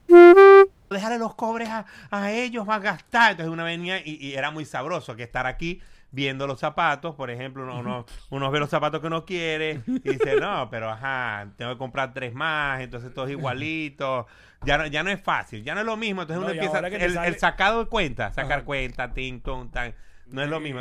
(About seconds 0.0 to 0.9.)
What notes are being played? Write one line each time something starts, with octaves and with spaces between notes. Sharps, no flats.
F4
G4